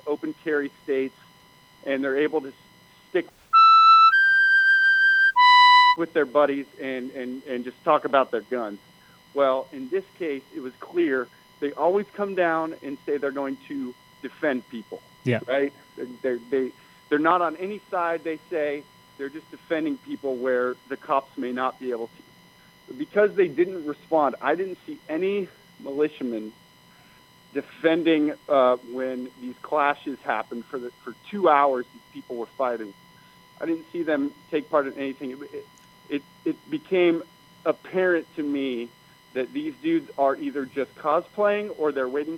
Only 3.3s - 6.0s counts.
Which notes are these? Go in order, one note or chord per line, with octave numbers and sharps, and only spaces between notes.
E6
G6
B5